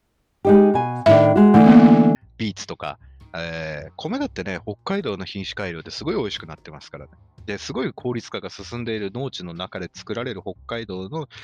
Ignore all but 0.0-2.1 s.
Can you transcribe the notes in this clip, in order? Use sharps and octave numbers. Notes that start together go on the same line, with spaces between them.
G#3 D#4 G4
B2 G#5
A2 D#3 D4 E5
G#3 F#4
D3 E3 A3
A#3 B3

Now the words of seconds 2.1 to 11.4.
ビーツとか、えー、米だってね、北海道の品種改良ですごい美味しくなってますからね。で、すごい効率化が進んでいる農地の中で作られる北海道の